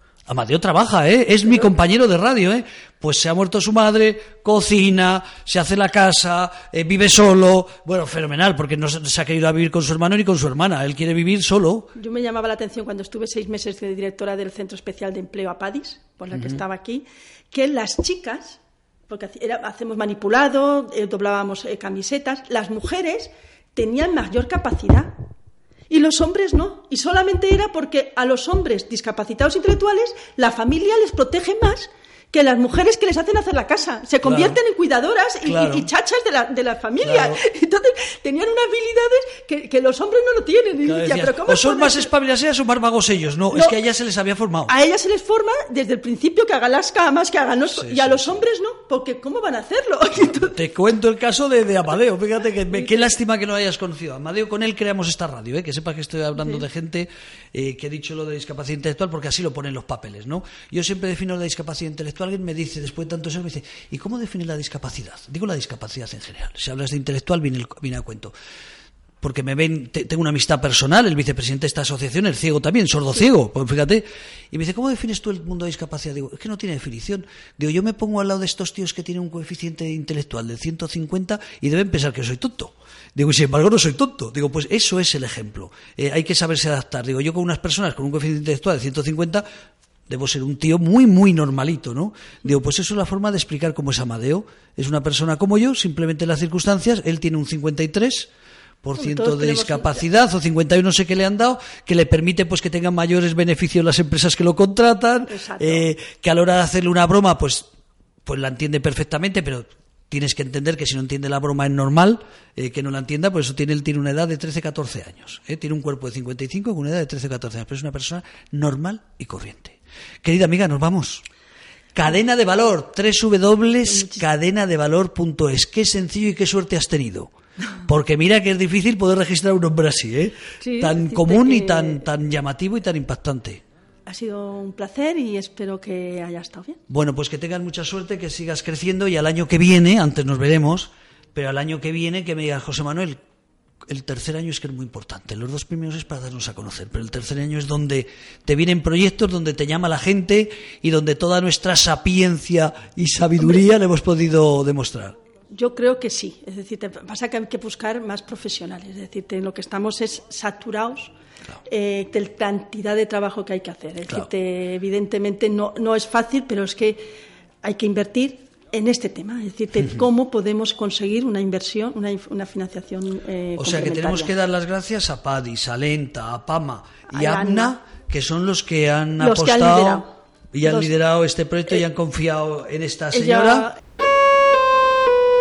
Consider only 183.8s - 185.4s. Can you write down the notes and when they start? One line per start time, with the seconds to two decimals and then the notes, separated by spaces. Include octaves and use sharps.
184.00 C#5
184.53 C5
185.06 B4